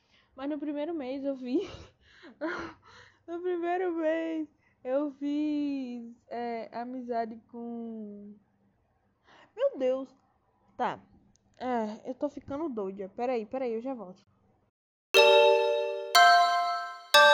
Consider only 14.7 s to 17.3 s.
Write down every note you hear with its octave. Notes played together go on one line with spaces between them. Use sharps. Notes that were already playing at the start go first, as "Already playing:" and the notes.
G4 A#4 D5 A5
F5 C6 E6 G6
D5 A5 D6 G6